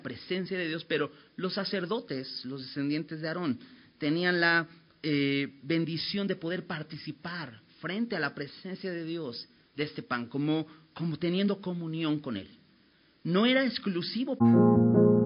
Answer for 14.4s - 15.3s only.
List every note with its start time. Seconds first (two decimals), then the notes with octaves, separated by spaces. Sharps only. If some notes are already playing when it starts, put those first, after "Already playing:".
Already playing: A#2
14.53 F3 G#3
14.74 A#2
14.94 F3 G#3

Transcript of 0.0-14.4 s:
presencia de Dios, pero los sacerdotes, los descendientes de Aarón, tenían la eh, bendición de poder participar frente a la presencia de Dios de este pan, como, como teniendo comunión con Él. No era exclusivo